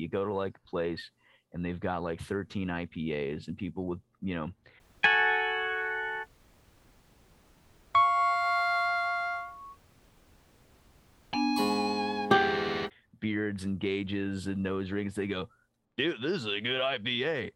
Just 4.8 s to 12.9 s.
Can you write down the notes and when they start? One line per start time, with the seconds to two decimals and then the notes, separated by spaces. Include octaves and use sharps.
5.04 F#4 A4 G#5
7.95 F5 C#6
11.34 B3 D4 G#5
11.56 G#2 B5 C#6
12.31 E4 G4 G#4